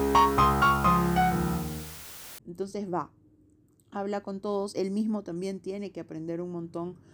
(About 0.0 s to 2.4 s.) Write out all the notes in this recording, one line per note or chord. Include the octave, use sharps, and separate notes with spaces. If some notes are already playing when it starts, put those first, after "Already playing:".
Already playing: C#2 C#3
A#5 C#6
C#2 C6 D#6
C#6 F6
F3 C6 D#6
F#5
D#2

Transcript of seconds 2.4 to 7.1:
Entonces va, habla con todos, él mismo también tiene que aprender un montón